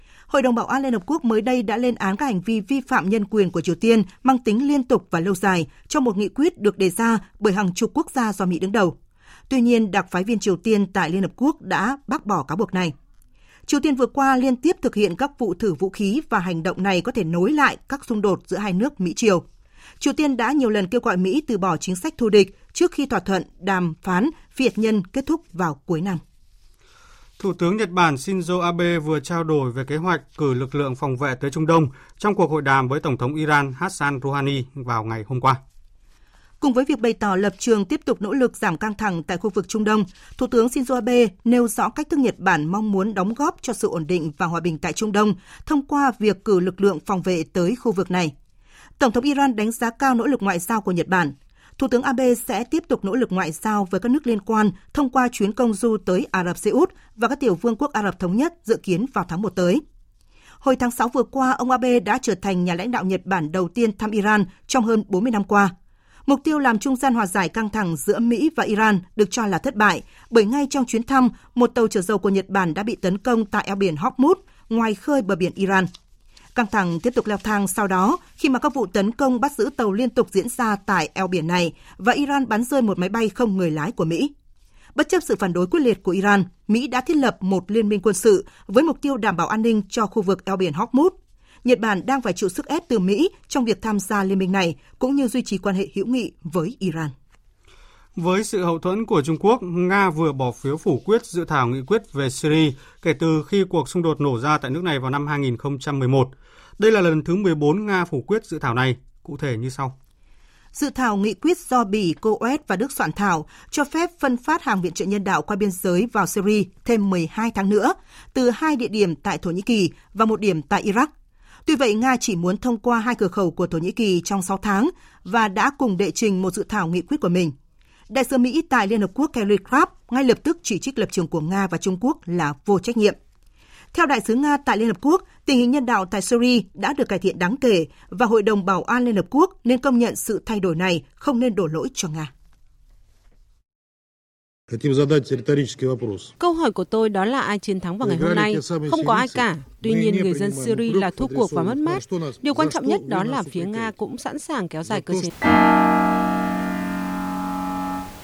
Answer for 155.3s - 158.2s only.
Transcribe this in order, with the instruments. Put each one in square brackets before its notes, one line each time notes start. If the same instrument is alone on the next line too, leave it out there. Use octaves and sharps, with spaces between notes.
[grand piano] F#2 A#3 D#4 A5 B6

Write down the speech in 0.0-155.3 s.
Hội đồng Bảo an Liên Hợp Quốc mới đây đã lên án các hành vi vi phạm nhân quyền của Triều Tiên mang tính liên tục và lâu dài trong một nghị quyết được đề ra bởi hàng chục quốc gia do Mỹ đứng đầu. Tuy nhiên, đặc phái viên Triều Tiên tại Liên Hợp Quốc đã bác bỏ cáo buộc này. Triều Tiên vừa qua liên tiếp thực hiện các vụ thử vũ khí và hành động này có thể nối lại các xung đột giữa hai nước Mỹ-Triều. Triều Tiên đã nhiều lần kêu gọi Mỹ từ bỏ chính sách thù địch trước khi thỏa thuận đàm phán việt nhân kết thúc vào cuối năm. Thủ tướng Nhật Bản Shinzo Abe vừa trao đổi về kế hoạch cử lực lượng phòng vệ tới Trung Đông trong cuộc hội đàm với Tổng thống Iran Hassan Rouhani vào ngày hôm qua. Cùng với việc bày tỏ lập trường tiếp tục nỗ lực giảm căng thẳng tại khu vực Trung Đông, Thủ tướng Shinzo Abe nêu rõ cách thức Nhật Bản mong muốn đóng góp cho sự ổn định và hòa bình tại Trung Đông thông qua việc cử lực lượng phòng vệ tới khu vực này. Tổng thống Iran đánh giá cao nỗ lực ngoại giao của Nhật Bản. Thủ tướng Abe sẽ tiếp tục nỗ lực ngoại giao với các nước liên quan thông qua chuyến công du tới Ả Rập Xê Út và các tiểu vương quốc Ả Rập Thống Nhất dự kiến vào tháng 1 tới. Hồi tháng 6 vừa qua, ông Abe đã trở thành nhà lãnh đạo Nhật Bản đầu tiên thăm Iran trong hơn 40 năm qua. Mục tiêu làm trung gian hòa giải căng thẳng giữa Mỹ và Iran được cho là thất bại bởi ngay trong chuyến thăm, một tàu chở dầu của Nhật Bản đã bị tấn công tại eo biển Hormuz, ngoài khơi bờ biển Iran. Căng thẳng tiếp tục leo thang sau đó khi mà các vụ tấn công bắt giữ tàu liên tục diễn ra tại eo biển này và Iran bắn rơi một máy bay không người lái của Mỹ. Bất chấp sự phản đối quyết liệt của Iran, Mỹ đã thiết lập một liên minh quân sự với mục tiêu đảm bảo an ninh cho khu vực eo biển Hormuz. Nhật Bản đang phải chịu sức ép từ Mỹ trong việc tham gia liên minh này cũng như duy trì quan hệ hữu nghị với Iran. Với sự hậu thuẫn của Trung Quốc, Nga vừa bỏ phiếu phủ quyết dự thảo nghị quyết về Syria kể từ khi cuộc xung đột nổ ra tại nước này vào năm 2011. Đây là lần thứ 14 Nga phủ quyết dự thảo này, cụ thể như sau. Dự thảo nghị quyết do Bỉ, Coes và Đức soạn thảo cho phép phân phát hàng viện trợ nhân đạo qua biên giới vào Syria thêm 12 tháng nữa, từ hai địa điểm tại Thổ Nhĩ Kỳ và một điểm tại Iraq. Tuy vậy, Nga chỉ muốn thông qua hai cửa khẩu của Thổ Nhĩ Kỳ trong 6 tháng và đã cùng đệ trình một dự thảo nghị quyết của mình. Đại sứ Mỹ tại Liên Hợp Quốc Kelly Craft ngay lập tức chỉ trích lập trường của Nga và Trung Quốc là vô trách nhiệm. Theo đại sứ Nga tại Liên Hợp Quốc, tình hình nhân đạo tại Syria đã được cải thiện đáng kể và Hội đồng Bảo an Liên Hợp Quốc nên công nhận sự thay đổi này không nên đổ lỗi cho Nga. Câu hỏi của tôi đó là ai chiến thắng vào ngày hôm nay? Không có ai cả. Tuy nhiên, người dân Syria là thua cuộc và mất mát. Điều quan trọng nhất đó là phía Nga cũng sẵn sàng kéo dài cơ chế